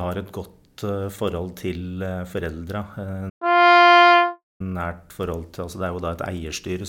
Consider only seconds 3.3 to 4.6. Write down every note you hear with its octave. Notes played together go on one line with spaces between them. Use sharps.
F4